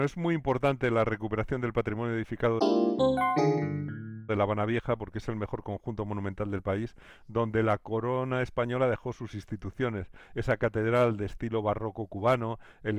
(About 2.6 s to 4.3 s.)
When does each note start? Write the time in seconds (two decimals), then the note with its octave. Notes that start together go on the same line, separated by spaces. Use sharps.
2.61 G#3 A#3 D4 E4 F4 G4
2.99 C#2 C4 C5
3.17 F#5 C6
3.36 D3 D#3 D4 F4 G#4
3.57 G2 D3
3.88 A2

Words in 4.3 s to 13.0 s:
de La Habana Vieja porque es el mejor conjunto monumental del país, donde la corona española dejó sus instituciones, esa catedral de estilo barroco cubano, el